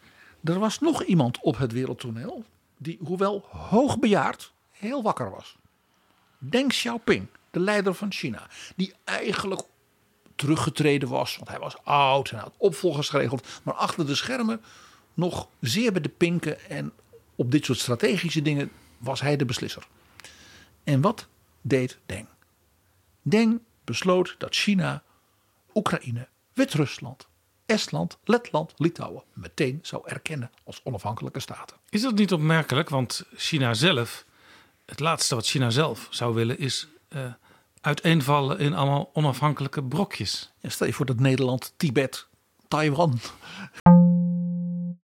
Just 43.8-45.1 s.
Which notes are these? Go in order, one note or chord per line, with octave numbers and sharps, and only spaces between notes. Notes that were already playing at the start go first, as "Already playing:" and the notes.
F3